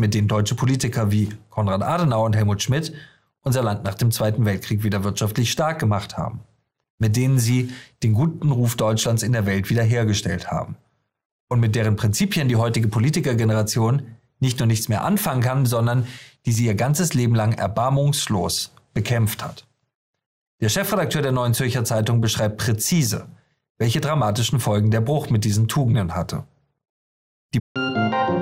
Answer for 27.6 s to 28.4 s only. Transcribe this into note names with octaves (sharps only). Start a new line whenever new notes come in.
C3 F6
A2 F5
C5 G5 A#5
F#2 F3